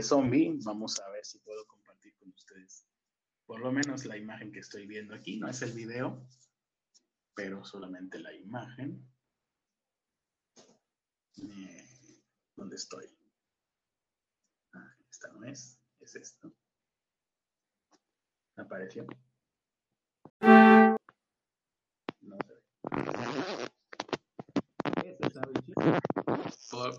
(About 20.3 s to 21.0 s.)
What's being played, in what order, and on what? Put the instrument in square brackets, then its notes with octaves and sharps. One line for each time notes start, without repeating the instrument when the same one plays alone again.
[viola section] A3 [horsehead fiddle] G4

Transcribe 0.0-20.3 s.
zombie. Vamos a ver si puedo compartir con ustedes por lo menos la imagen que estoy viendo aquí. No es el video, pero solamente la imagen. Eh, ¿Dónde estoy? Ah, esta no es, es esto apareció.